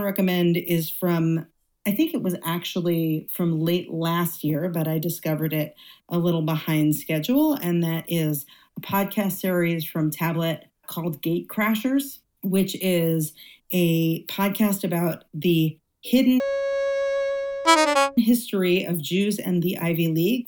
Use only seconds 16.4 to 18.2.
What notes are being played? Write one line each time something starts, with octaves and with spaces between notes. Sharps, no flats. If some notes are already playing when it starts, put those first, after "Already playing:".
Already playing: C#5
E4
D#4
D4
C#4